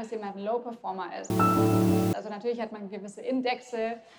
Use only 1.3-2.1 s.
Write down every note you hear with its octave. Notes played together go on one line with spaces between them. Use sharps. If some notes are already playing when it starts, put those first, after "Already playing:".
Already playing: A2 F#3
D4 E6
A2
F#3
A2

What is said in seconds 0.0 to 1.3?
dass jemand ein Low Performer ist?